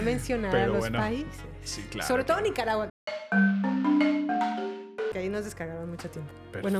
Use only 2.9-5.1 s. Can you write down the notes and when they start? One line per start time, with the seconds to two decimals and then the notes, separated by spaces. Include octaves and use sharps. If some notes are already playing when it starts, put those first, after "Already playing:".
3.07 D#5
3.32 G3
3.64 C4
3.85 D4
4.01 D#5
4.29 A3
4.41 A#5
4.58 G4
4.98 A4